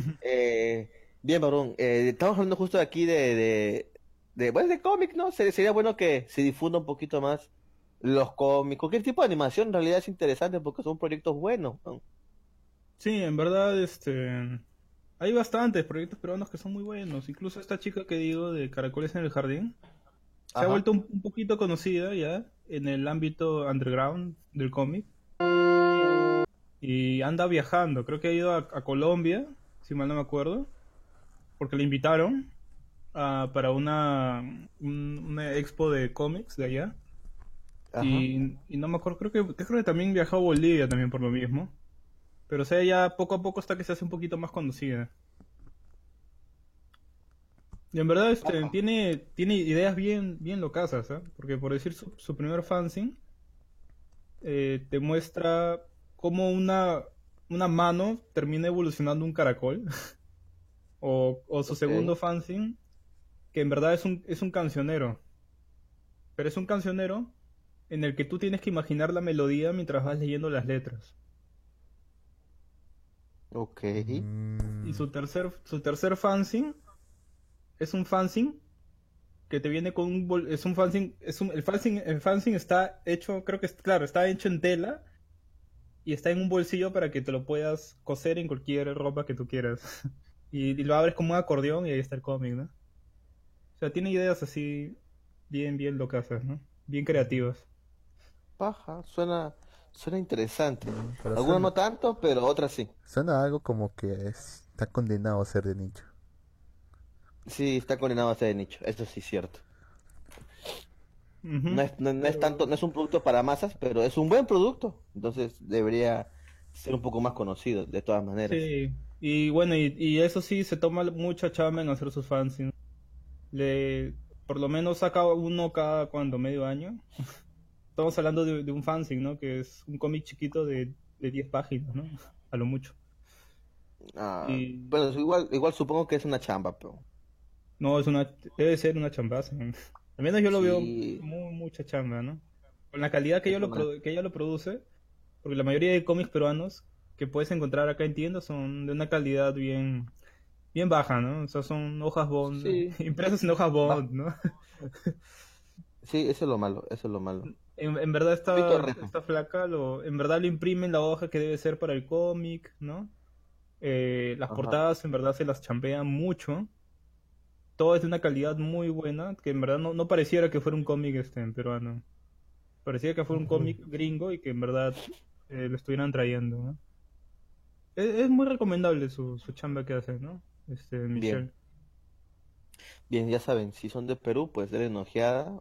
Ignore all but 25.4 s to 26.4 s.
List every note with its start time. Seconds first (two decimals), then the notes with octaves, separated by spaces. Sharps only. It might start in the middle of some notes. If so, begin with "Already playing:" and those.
Already playing: F3 F4
26.01 D#3